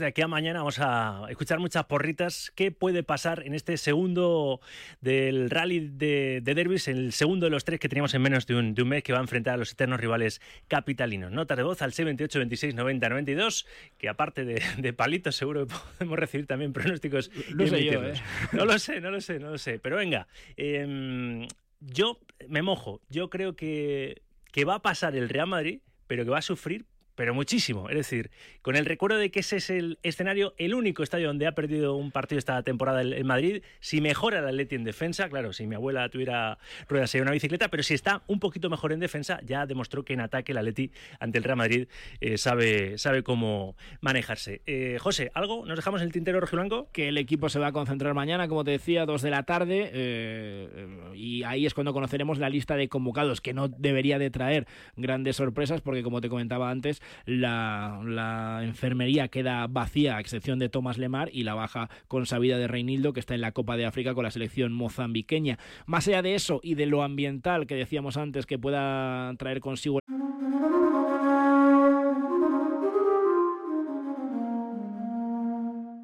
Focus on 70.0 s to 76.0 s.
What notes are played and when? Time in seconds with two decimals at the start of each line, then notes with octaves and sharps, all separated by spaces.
70.08 C4
70.18 C#4
70.40 C4
70.50 C#4
70.61 D#4
70.70 F4
70.82 D#4
70.92 C#4
71.06 C#4
71.20 C#4
72.09 C4
72.19 C#4
72.29 F4
72.40 D#4
72.50 C#4
72.60 D#4
72.82 G4
72.93 G#4
73.03 G4
73.24 F4
73.66 D#4
73.87 C#4
74.02 C#4
74.16 C4
74.30 A#3
74.72 G#3
74.93 A#3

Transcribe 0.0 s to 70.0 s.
De aquí a mañana vamos a escuchar muchas porritas. ¿Qué puede pasar en este segundo del rally de, de derbis? El segundo de los tres que teníamos en menos de un, de un mes que va a enfrentar a los eternos rivales capitalinos. Nota de voz al 78 26 90 92. Que aparte de, de palitos, seguro que podemos recibir también pronósticos. Sé yo. ¿eh? No lo sé, no lo sé, no lo sé. Pero venga, em, yo me mojo. Yo creo que, que va a pasar el Real Madrid, pero que va a sufrir pero muchísimo. Es decir, con el recuerdo de que ese es el escenario, el único estadio donde ha perdido un partido esta temporada el, Madrid, si mejora el Atleti en defensa, claro, si mi abuela tuviera ruedas sería una bicicleta, pero si está un poquito mejor en defensa, ya demostró que en ataque el Atleti ante el Real Madrid eh, sabe, sabe cómo manejarse. Eh, José, ¿algo? ¿Nos dejamos en el tintero rojiblanco? que el equipo se va a concentrar mañana, como te decía, dos de la tarde, eh, y ahí es cuando conoceremos la lista de convocados, que no debería de traer grandes sorpresas, porque como te comentaba antes, la, la enfermería queda vacía, a excepción de Tomás Lemar y la baja consabida de Reinildo, que está en la Copa de África con la selección mozambiqueña. Más allá de eso y de lo ambiental que decíamos antes que pueda traer consigo